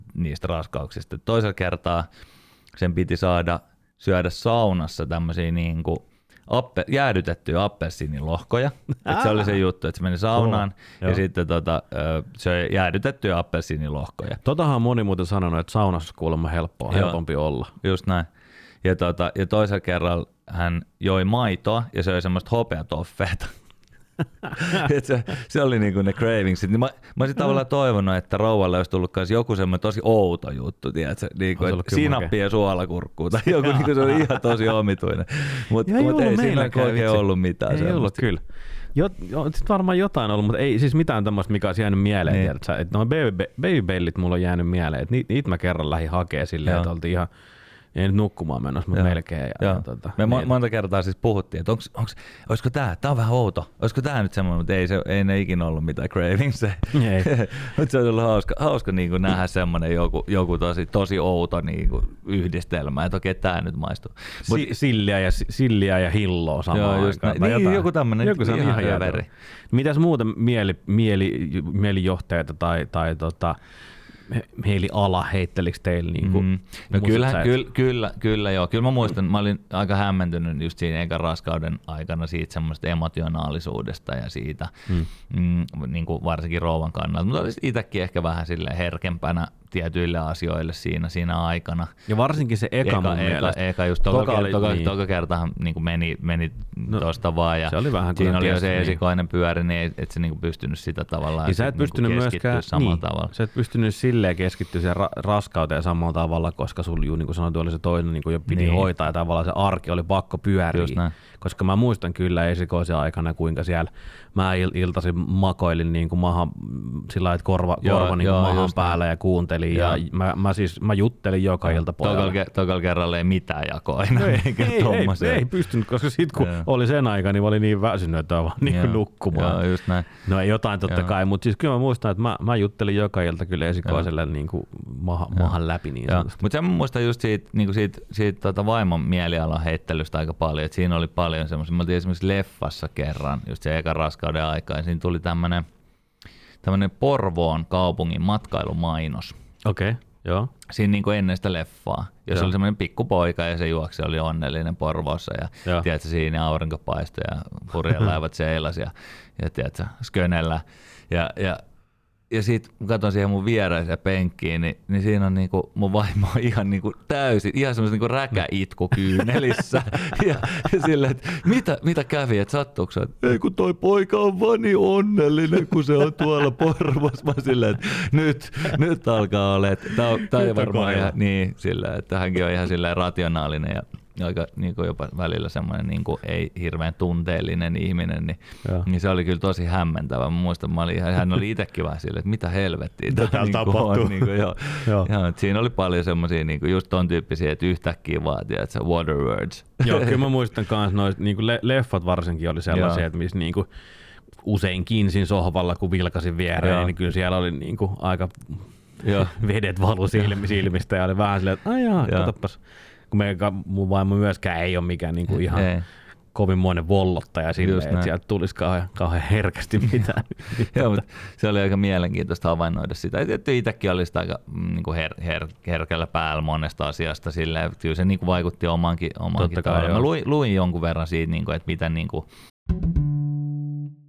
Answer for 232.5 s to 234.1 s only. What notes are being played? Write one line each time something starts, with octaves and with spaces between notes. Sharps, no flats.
F#3
E3
D3